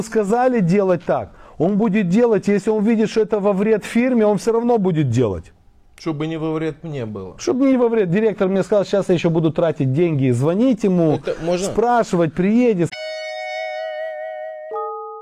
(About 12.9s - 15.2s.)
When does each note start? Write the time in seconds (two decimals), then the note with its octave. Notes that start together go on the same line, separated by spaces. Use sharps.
12.93 D#5 F#5
14.71 A4 G#5 D#6